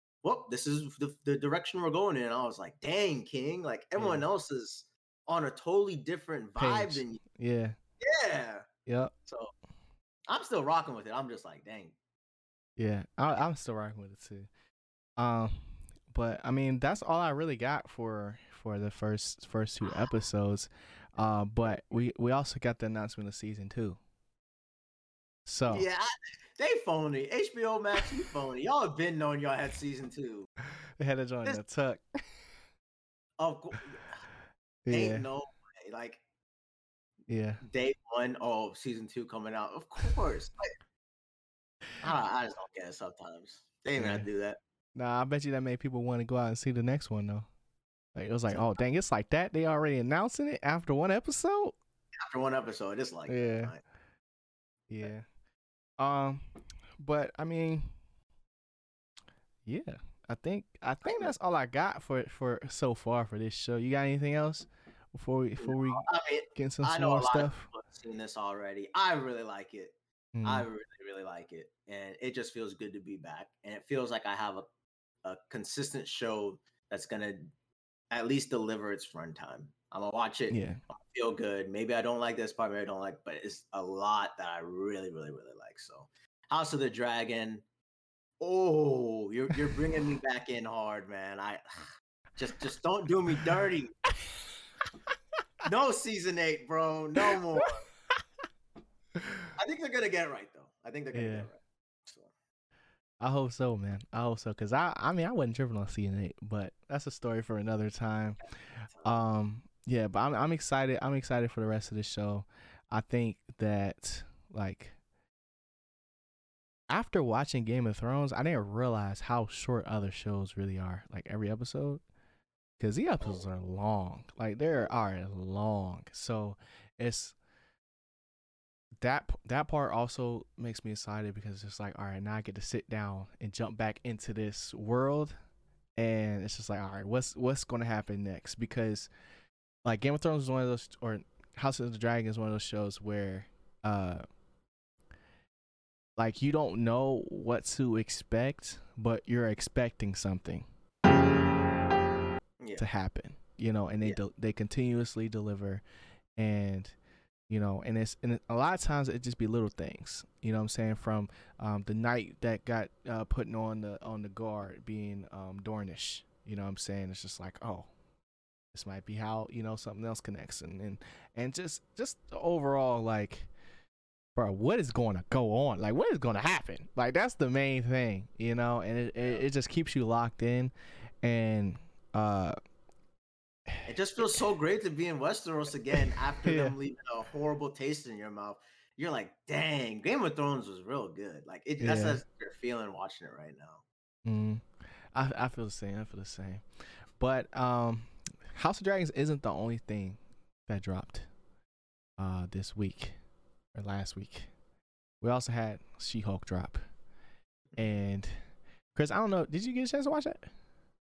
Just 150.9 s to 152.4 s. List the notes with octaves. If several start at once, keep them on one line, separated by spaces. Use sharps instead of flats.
F#1 F2 C#3 G4
G4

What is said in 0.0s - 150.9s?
well, this is the, the direction we're going in. And I was like, dang, King, like everyone else is on a totally different vibe Page. than you. yeah, Yeah. yep, So I'm still rocking with it. I'm just like, dang. yeah. I, I'm still rocking with it too. Um, but I mean, that's all I really got for for the first first two episodes. Uh, but we we also got the announcement of season two. So Yeah, I, they phony. HBO Max, you phony. Y'all have been knowing y'all had season two. they had to join This- the tuck. Of course, Yeah, ain't no way. Like yeah. day one, oh, season two coming out. Of course. Like, I, I just don't get it sometimes. They ain't Yeah. gonna do that. Nah, I bet you that made people want to go out and see the next one though. Like it was like, oh dang, it's like that. They already announcing it after one episode. After one episode, it's like, Yeah. fine. Yeah. Um, but I mean, yeah, I think I think that's all I got for for so far for this show. You got anything else before we before we I mean, get into some I more stuff? of people have seen this already. I really like it. Mm, I really, really like it, and it just feels good to be back. And it feels like I have a, a consistent show that's gonna at least deliver its runtime. I'm gonna watch it, yeah, I feel good. Maybe I don't like this part, maybe I don't like, but it's a lot that I really, really, really like. So, House of the Dragon. Oh, you're you're bringing me back in hard, man. I just just don't do me dirty. No season eight, bro. No more. I think they're gonna get it right though. I think they're gonna Yeah. get it right. So, I hope so, man. I hope so, cause I I mean I wasn't tripping on season eight, but that's a story for another time. Um, yeah, but I'm I'm excited. I'm excited for the rest of the show. I think that like after watching Game of Thrones, I didn't realize how short other shows really are. Like every episode, because the episodes are long. Like they are long. So it's that that part also makes me excited because it's like all right now I get to sit down and jump back into this world and it's just like all right what's what's to happen next because like Game of Thrones is one of those or House of the Dragon is one of those shows where uh like you don't know what to expect but you're expecting something